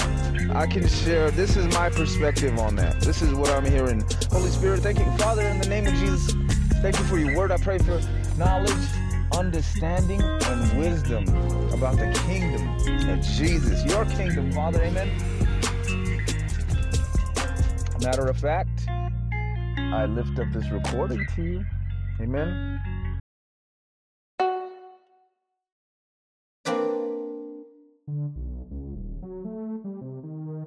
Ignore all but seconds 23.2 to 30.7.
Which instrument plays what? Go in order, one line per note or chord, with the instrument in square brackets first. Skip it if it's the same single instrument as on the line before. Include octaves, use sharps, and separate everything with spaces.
[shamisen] F#4
[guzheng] A#3 C4 D4 B4 D5
[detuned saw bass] D3
B1
C#2
D#1
F#3
A3
G3
C3
D#3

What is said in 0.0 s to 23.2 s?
I can share. This is my perspective on that. This is what I'm hearing. Holy Spirit, thank you, Father, in the name of Jesus. Thank you for your word. I pray for knowledge, understanding and wisdom about the kingdom of Jesus, your kingdom, Father. Amen. Matter of fact, I lift up this recording to you. Amen.